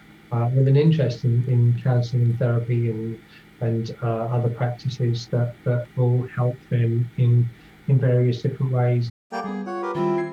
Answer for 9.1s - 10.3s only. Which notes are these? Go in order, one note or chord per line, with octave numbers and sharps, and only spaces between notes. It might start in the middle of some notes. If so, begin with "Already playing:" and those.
G3 A#3 A4 F#5 G5 D6
G3 B3 G#4
F4 C#5 F#5
G4 A#4 B4
D#3 G3 C4 E4 F4
G#6 C7